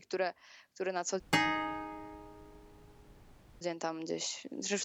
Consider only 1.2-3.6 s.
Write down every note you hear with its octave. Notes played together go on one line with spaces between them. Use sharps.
D#4 G#4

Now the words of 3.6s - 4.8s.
dzień tam gdzieś, już